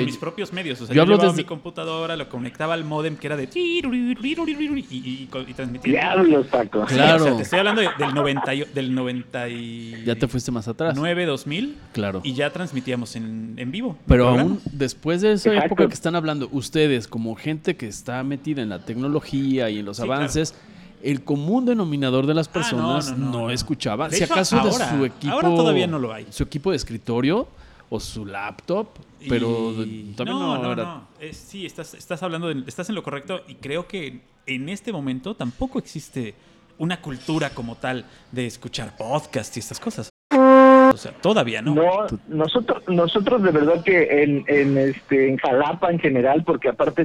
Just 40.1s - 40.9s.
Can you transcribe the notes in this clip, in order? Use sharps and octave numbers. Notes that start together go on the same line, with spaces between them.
D4
C4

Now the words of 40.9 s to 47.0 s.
O sea, todavía no. No, nosotros, nosotros de verdad que en, en este en Jalapa en general, porque aparte